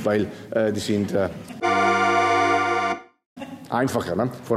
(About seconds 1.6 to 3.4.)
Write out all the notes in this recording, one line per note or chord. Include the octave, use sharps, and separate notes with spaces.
G2 F4 A#4 F5 F#5 D6